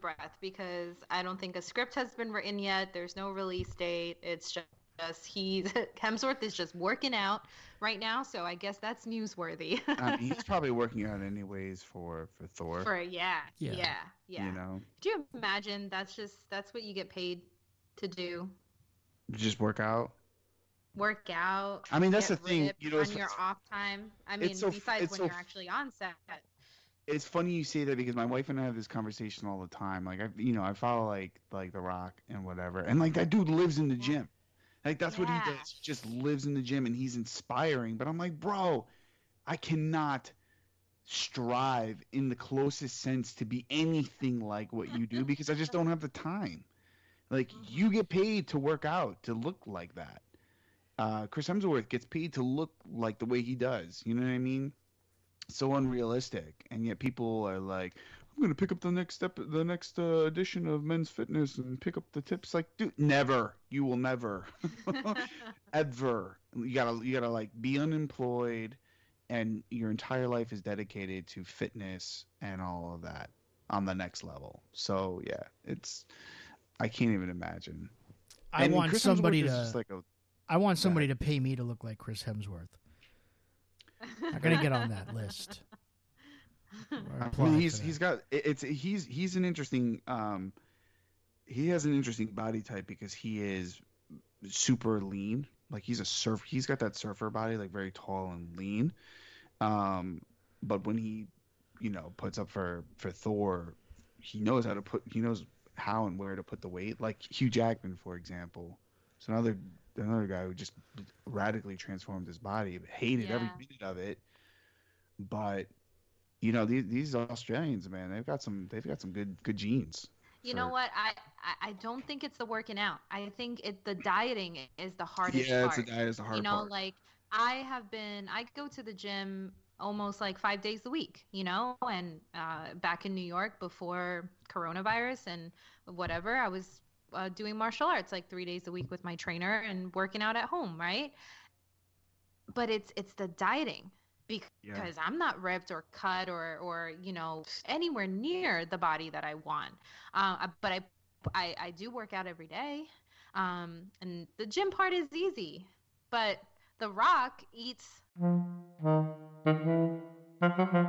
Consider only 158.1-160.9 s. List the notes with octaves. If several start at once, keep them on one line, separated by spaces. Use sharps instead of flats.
F3
D#3
D#3
E3
F3
F#3
F3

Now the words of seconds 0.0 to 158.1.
breath because I don't think a script has been written yet. There's no release date. It's just, just he's Hemsworth is just working out right now, so I guess that's newsworthy. I mean, he's probably working out anyways for for Thor. For yeah, Yeah. yeah, yeah. You know, Do you imagine that's just that's what you get paid to do? just work out. Work out. I mean, that's the thing, ripped you know, on it's- your off time. I mean, so- besides when so- you're actually on set. It's funny you say that because my wife and I have this conversation all the time. Like I, you know, I follow like like The Rock and whatever, and like that dude lives in the gym. Like that's what he does. He just lives in the gym and he's inspiring. But I'm like, bro, I cannot strive in the closest sense to be anything like what you do because I just don't have the time. Like you get paid to work out to look like that. Uh, Chris Hemsworth gets paid to look like the way he does. You know what I mean? So unrealistic, and yet people are like, "I'm gonna pick up the next step, the next uh, edition of Men's Fitness, and pick up the tips." Like, dude, never. You will never, ever. You gotta, you gotta like be unemployed, and your entire life is dedicated to fitness and all of that on the next level. So yeah, it's. I can't even imagine. I And want Chris somebody to like a I want somebody to pay me to look like Chris Hemsworth. I'm gonna get on that list. Or I mean, he's for he's that. got it's he's he's an interesting um he has an interesting body type because he is super lean. Like he's a surf he's got that surfer body, like very tall and lean. Um but when he, you know, puts up for for Thor, he knows how to put he knows how and where to put the weight. Like Hugh Jackman, for example. It's another another guy who just radically transformed his body, hated every minute of it. But you know these these Australians, man, they've got some they've got some good good genes. You know what? I, I don't think it's the working out. I think it the dieting is the hardest Yeah, it's part. the diet is the hard you know, part. like I have been. I go to the gym almost like five days a week. You know, and uh, back in New York before coronavirus and whatever, I was uh, doing martial arts like three days a week with my trainer and working out at home, right? But it's it's the dieting because I'm not ripped or cut or or you know anywhere near the body that I want. Uh, but I, I I do work out every day, um, and the gym part is easy. But The Rock eats